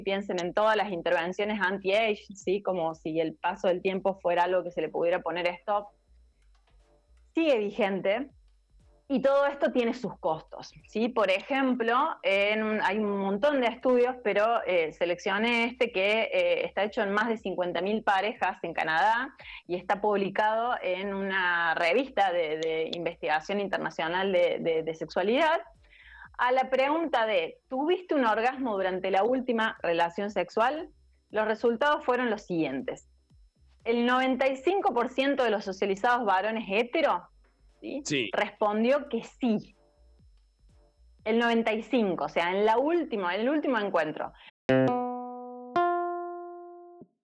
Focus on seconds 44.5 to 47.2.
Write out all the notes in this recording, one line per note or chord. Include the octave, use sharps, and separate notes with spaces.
C3
B3
F4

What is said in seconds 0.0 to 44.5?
piensen en todas las intervenciones anti-age, ¿sí? como si el paso del tiempo fuera algo que se le pudiera poner stop, sigue vigente y todo esto tiene sus costos. ¿sí? Por ejemplo, hay un montón de estudios, pero eh, seleccioné este que eh, está hecho en más de 50.000 parejas en Canadá y está publicado en una revista de, investigación internacional de, de sexualidad. A la pregunta de, ¿tuviste un orgasmo durante la última relación sexual? Los resultados fueron los siguientes. El 95% de los socializados varones hetero ¿sí? Respondió que sí. El 95, o sea, en la última, en el último encuentro,